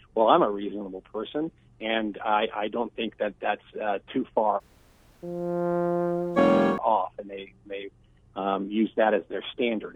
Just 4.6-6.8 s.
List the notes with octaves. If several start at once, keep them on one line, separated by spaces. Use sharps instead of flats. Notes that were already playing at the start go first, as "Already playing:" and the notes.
F3
F1 G3 A#3 C#5